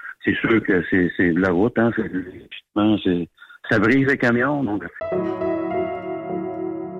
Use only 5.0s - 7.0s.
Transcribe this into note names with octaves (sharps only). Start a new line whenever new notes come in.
E5
A2 F#3 D#5
E5
A2 F#3 F5
A2 F#3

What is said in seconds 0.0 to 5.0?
C'est sûr que c'est de la route, hein, c'est ça brise les camions, donc